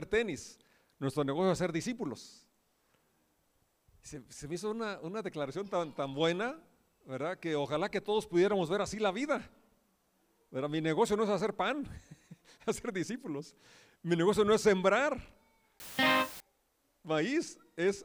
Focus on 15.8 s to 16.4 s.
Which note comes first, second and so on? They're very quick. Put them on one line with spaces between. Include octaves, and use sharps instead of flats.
C4 D#4 C5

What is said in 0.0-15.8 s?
tenis, nuestro negocio es hacer discípulos. Se, me hizo una, una declaración tan, tan buena, ¿verdad? Que ojalá que todos pudiéramos ver así la vida. Pero mi negocio no es hacer pan, hacer discípulos. Mi negocio no es sembrar